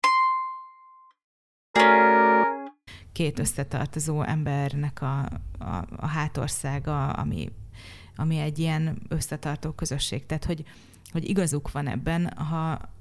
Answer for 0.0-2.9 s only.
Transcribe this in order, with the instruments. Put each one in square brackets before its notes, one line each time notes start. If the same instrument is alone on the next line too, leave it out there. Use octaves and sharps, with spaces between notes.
[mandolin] C6
[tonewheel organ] A3 F#4 D5 [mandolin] C#4 G#4 [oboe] A#4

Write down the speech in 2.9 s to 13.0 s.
két összetartozó embernek a, a, a hátországa, ami, ami egy ilyen összetartó közösség. Tehát, hogy, hogy igazuk van ebben, ha,